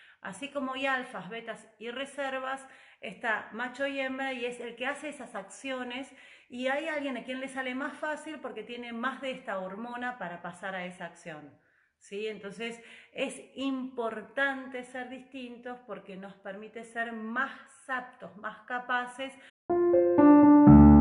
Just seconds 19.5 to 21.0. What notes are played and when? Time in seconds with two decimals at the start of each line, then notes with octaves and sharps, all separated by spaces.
19.70 F4
19.93 C5
20.18 D4
20.43 D4
20.67 D2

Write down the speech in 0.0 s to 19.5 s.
Así como hay alfas, betas y reservas, está macho y hembra y es el que hace esas acciones y hay alguien a quien le sale más fácil porque tiene más de esta hormona para pasar a esa acción. ¿sí? Entonces es importante ser distintos porque nos permite ser más aptos, más capaces,